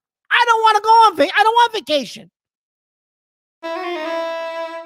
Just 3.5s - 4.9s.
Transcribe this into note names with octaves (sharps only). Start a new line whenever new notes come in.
E4
F#4
F4
D#4
E4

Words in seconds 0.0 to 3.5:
I don't want to go on vacation. I don't want vacation.